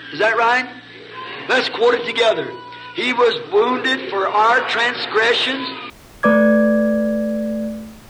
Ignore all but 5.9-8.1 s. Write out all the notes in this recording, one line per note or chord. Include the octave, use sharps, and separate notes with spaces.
A3 B4 D5 D6 G#6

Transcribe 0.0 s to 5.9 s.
Is that right? Let's quote it together. He was wounded for our transgressions.